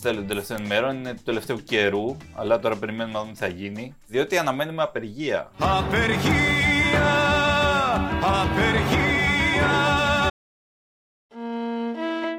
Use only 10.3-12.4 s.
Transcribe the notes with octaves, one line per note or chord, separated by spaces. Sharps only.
A#3
E4